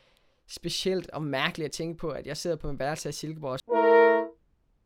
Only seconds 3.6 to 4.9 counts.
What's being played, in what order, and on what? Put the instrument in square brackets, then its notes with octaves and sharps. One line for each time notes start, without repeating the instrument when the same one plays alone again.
[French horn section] A3 E4 A#4